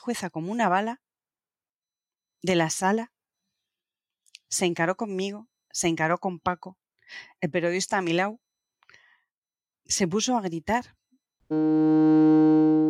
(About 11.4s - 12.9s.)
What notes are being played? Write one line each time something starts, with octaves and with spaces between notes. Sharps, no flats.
D#3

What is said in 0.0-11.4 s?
jueza como una bala de la sala, se encaró conmigo, se encaró con Paco, el periodista a mi se puso a gritar